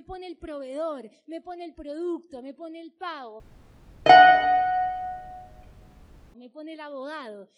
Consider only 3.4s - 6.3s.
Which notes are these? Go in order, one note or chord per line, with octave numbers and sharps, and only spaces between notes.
D#5 F#5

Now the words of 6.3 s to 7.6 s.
me pone el abogado.